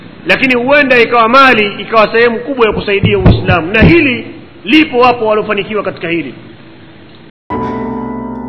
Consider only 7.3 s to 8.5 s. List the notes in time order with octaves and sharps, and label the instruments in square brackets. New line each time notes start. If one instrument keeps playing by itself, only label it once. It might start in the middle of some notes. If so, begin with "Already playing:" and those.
[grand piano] C2 B2 A3 D4 B5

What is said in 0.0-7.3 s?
lakini huenda ikawa mali ikawa sehemu kubwa ya kusaidia uislamu. Na hili lipo wapo waliofanikiwa katika hili